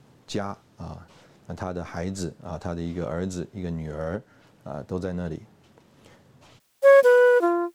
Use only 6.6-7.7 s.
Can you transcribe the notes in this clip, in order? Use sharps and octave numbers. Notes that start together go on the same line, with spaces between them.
C#5
B4
F4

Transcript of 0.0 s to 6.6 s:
家啊，那他的孩子啊，他的一个儿子一个女儿啊，都在那里。